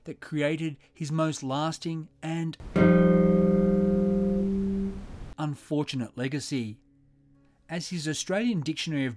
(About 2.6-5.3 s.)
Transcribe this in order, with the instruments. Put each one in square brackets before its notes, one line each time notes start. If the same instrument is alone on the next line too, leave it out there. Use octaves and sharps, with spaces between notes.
[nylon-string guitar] F3 [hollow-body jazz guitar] G3 D#4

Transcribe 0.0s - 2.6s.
that created his most lasting and